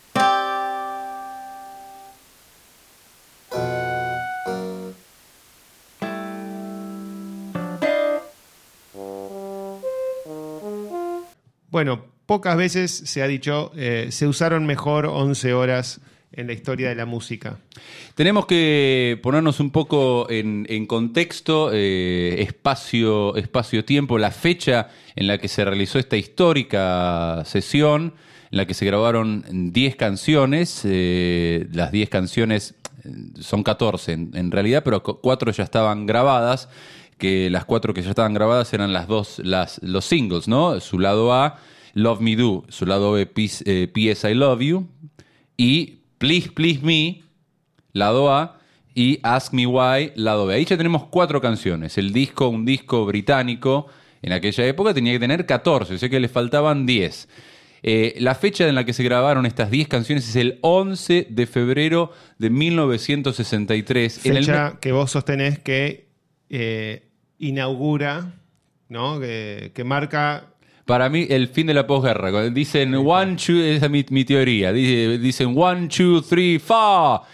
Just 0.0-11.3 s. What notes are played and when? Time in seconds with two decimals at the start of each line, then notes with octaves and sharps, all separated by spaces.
0.16 C4 G4 D5
3.52 F2 B2 B4 F#5
4.46 F#2 A#3
6.02 G3 A3 E4
7.55 F3 F#3 D4
7.82 D4 E4 C5 D#5 F5
8.95 G2
9.30 G3
9.83 C5
10.26 D#3
10.62 G#3
10.91 F4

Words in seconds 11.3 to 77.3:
bueno, pocas veces se ha dicho, eh, se usaron mejor 11 horas en la historia de la música. Tenemos que ponernos un poco en, contexto, eh, espacio, espacio-tiempo, la fecha en la que se realizó esta histórica sesión, en la que se grabaron 10 canciones. eh, las 10 canciones son 14 en, realidad, pero cu- cuatro ya estaban grabadas. Que las cuatro que ya estaban grabadas eran las dos, las, los singles, ¿no? Su lado A, Love Me Do, su lado B, Peace- eh, P.S. I Love You, y Please Please Me, lado A, y Ask Me Why, lado B. Ahí ya tenemos cuatro canciones. El disco, un disco británico, en aquella época tenía que tener 14, o sea que le faltaban 10. Eh, la fecha en la que se grabaron estas 10 canciones es el 11 de febrero de 1963. En el Fecha que vos sostenés que eh, inaugura, ¿no? Que, que marca Para mí, el fin de la posguerra. Dicen one, two, esa es mi, mi teoría. Dice- Dicen one, two, three, four.